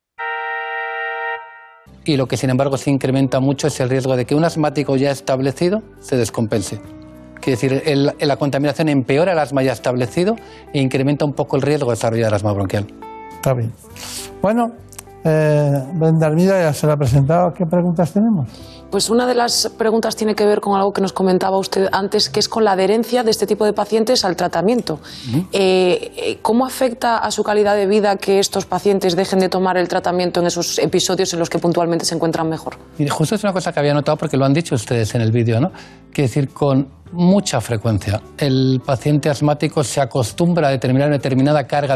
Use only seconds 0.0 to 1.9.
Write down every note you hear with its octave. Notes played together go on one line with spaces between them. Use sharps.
A#4 E5 G5 A#5